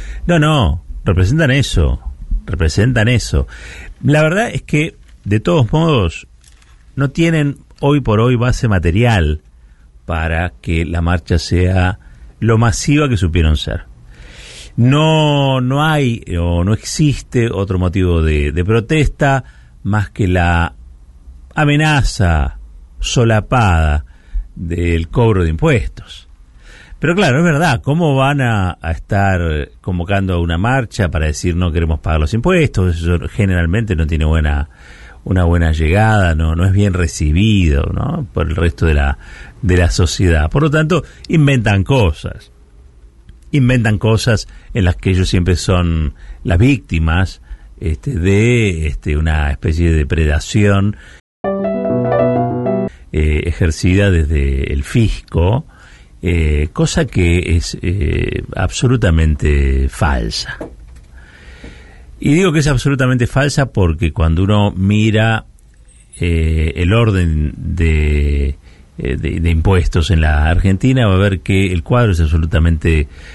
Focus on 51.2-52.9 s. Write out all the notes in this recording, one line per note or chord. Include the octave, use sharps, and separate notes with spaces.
G3 D5
G3
E5
B3
B2 E5
B3 E5
D5
B2 E5
B2 F5
B2
G3 E5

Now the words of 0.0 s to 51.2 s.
No, no, representan eso, representan eso. La verdad es que, de todos modos, no tienen hoy por hoy base material para que la marcha sea lo masiva que supieron ser. No, no hay o no existe otro motivo de, protesta más que la amenaza solapada del cobro de impuestos. Pero claro, es verdad, ¿cómo van a, estar convocando a una marcha para decir no queremos pagar los impuestos? Eso generalmente no tiene buena una buena llegada, no no es bien recibido, ¿no? por el resto de la de la sociedad. Por lo tanto, inventan cosas inventan cosas en las que ellos siempre son las víctimas este, de este, una especie de depredación